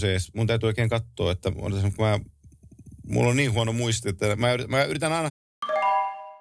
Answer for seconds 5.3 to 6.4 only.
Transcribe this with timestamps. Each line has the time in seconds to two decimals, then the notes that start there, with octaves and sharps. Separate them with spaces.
5.62 D6
5.69 D#5
5.76 G5
5.82 B5